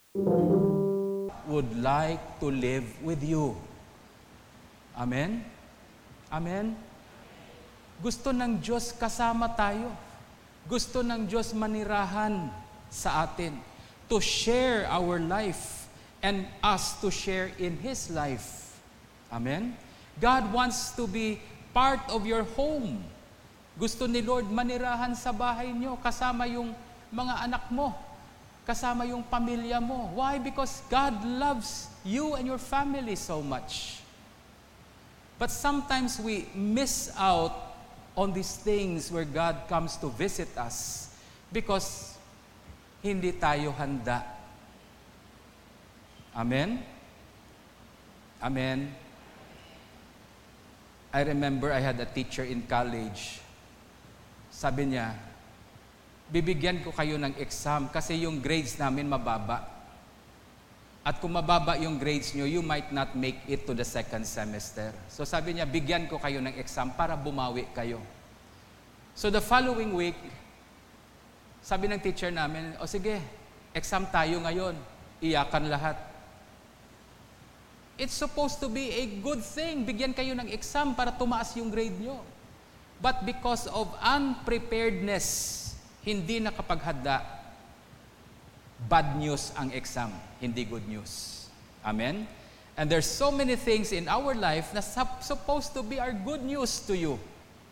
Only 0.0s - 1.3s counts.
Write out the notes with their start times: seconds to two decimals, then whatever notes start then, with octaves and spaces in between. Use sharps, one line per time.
0.15 G3
0.27 F3
0.39 D#3
0.50 G3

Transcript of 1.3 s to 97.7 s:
would like to live with you. Amen? Amen? Gusto ng Diyos kasama tayo. Gusto ng Diyos manirahan sa atin to share our life and us to share in His life. Amen? God wants to be part of your home. Gusto ni Lord manirahan sa bahay niyo kasama yung mga anak mo, kasama yung pamilya mo. Why? Because God loves you and your family so much. But sometimes we miss out on these things where God comes to visit us because hindi tayo handa. Amen? Amen? I remember I had a teacher in college. Sabi niya, bibigyan ko kayo ng exam kasi yung grades namin mababa. At kung mababa yung grades nyo, you might not make it to the second semester. So sabi niya, bigyan ko kayo ng exam para bumawi kayo. So the following week, sabi ng teacher namin, o sige, exam tayo ngayon. Iyakan lahat. It's supposed to be a good thing. Bigyan kayo ng exam para tumaas yung grade nyo. But because of unpreparedness, hindi nakapaghanda, bad news ang exam, hindi good news. Amen? And there's so many things in our life na supposed to be our good news to you.